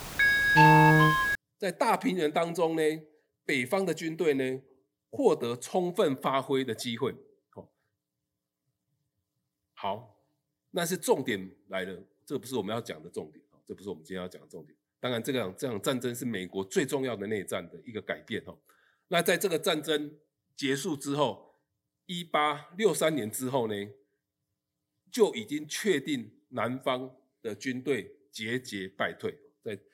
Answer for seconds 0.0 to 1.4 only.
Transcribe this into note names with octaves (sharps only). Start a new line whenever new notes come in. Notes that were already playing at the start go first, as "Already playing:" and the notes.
G#6 C#7
D#3 A5
C6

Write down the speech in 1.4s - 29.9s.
在大平原当中呢，北方的军队呢获得充分发挥的机会哦。好，那是重点来了，这不是我们要讲的重点啊，这不是我们今天要讲的重点。当然，这场这场战争是美国最重要的内战的一个改变哦。那在这个战争结束之后，一八六三年之后呢，就已经确定南方的军队节节败退，在